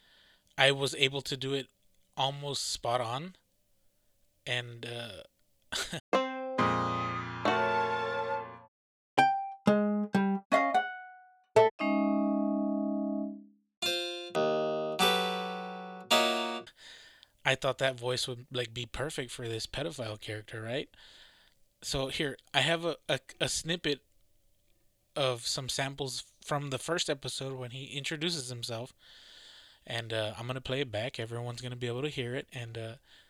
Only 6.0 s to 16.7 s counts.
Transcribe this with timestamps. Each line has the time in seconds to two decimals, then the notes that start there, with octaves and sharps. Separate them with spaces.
6.13 C4 C5
6.58 F2 A#2 G#3 D#6
7.45 A3 F#4 A#4 C#5 A5
9.19 G5
9.67 G#3
10.15 G3
10.52 C#4 D#5 F5
10.74 F#5
11.56 A4 E5
11.79 G#3 C#4 D#4 D#5 E5
13.83 F4 C5
14.35 D#2
14.99 F#3 G4 A4 B4
16.11 A#3 D#4 F4 F#4 C#5 E5